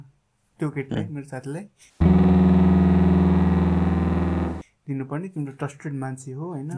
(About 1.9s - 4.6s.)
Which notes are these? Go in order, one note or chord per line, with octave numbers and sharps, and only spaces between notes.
E2 F#3